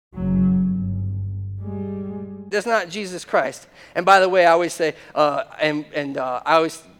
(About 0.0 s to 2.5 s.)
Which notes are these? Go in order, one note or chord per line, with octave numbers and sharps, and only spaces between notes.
F#1 F#3
G1
G3 G#3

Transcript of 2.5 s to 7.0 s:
that's not Jesus Christ? And by the way, I always say, uh, and, and uh, I always